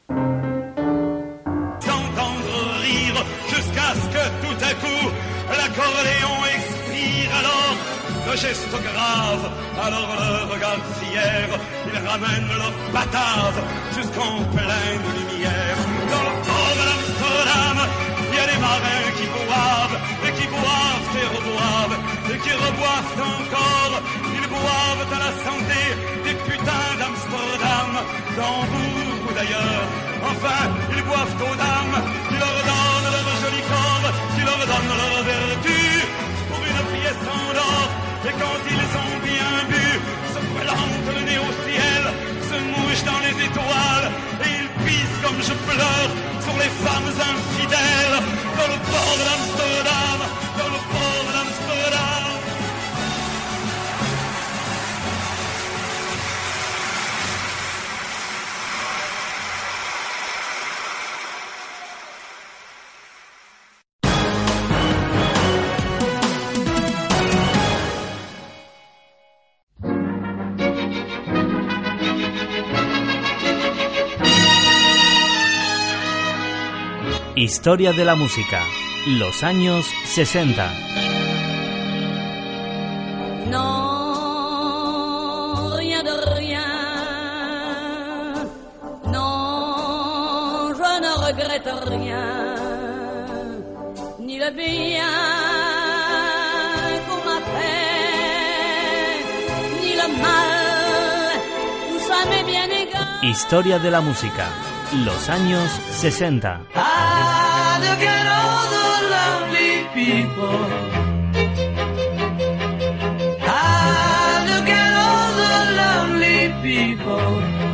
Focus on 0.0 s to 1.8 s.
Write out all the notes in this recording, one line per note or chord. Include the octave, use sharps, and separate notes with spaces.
G1 F2 C3
C4
C4
E1 D2 D3 D4
G1 G2 F3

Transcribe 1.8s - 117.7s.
s'entendre jusqu'à ce que tout à coup l'accordéon expire alors le geste grave, alors le regard fier, ils ramènent leur batave jusqu'en pleine lumière. Dans le port de l'Amsterdam, il y a des marins qui boivent, et qui boivent et reboivent, et qui reboivent encore. Ils boivent à la santé des putains d'Amsterdam, d'Hambourg ou d'ailleurs. Enfin, ils boivent aux dames, qui leur donnent qui leur donnent leur vertu, pour une pièce en or. Et quand ils ont bien bu, se plantent le nez au ciel, se mouchent dans les étoiles, et ils pissent comme je pleure sur les femmes infidèles, dans le port de l'Amsterdam, Historia de la música, los años 60. Non, rien de rien. Non, je ne regrette rien. Ni le bien qu'on m'a fait, ni le mal. Tout ça m'est bien égal. Historia de la música, los años 60. Ah, look at all the lovely people. Ah, look at all the lovely people.